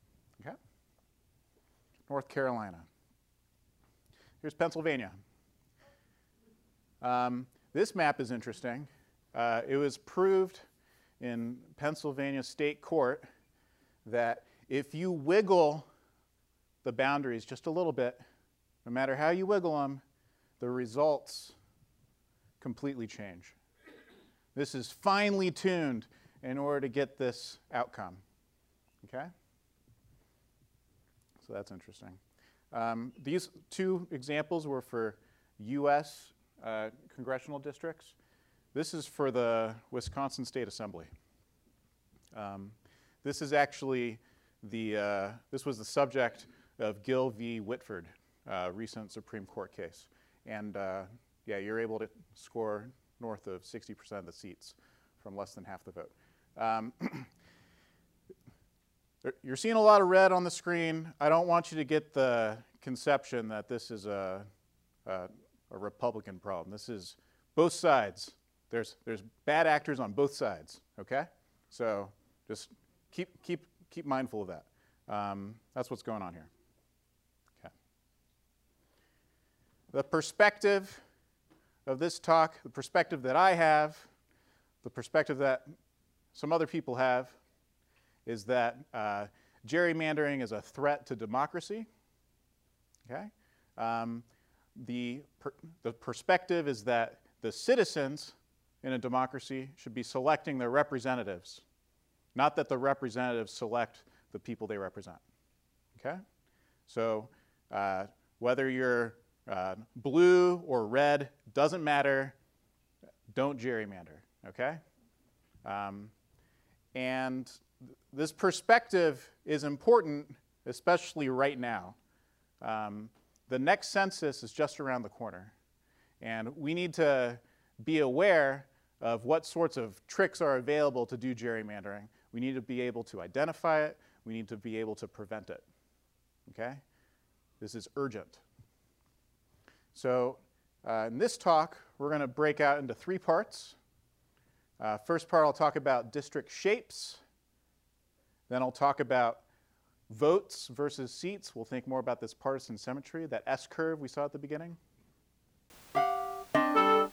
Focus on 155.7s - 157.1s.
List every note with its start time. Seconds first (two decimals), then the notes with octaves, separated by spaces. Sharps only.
155.95 G4 F5 F#5
156.55 C4 D4 D#5
156.75 G3 A4